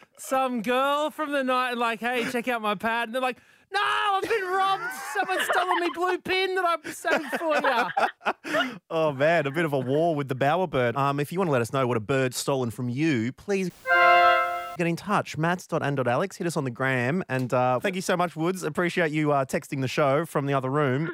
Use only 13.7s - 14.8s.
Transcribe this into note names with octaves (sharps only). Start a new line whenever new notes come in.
F4 C5 E5 F5